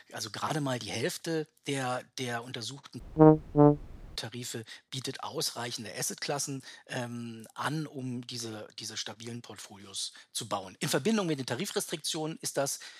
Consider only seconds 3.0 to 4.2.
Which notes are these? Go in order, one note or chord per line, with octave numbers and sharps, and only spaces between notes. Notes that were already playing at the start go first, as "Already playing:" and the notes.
D#3
D3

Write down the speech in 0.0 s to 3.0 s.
also gerade mal die Hälfte der, der untersuchten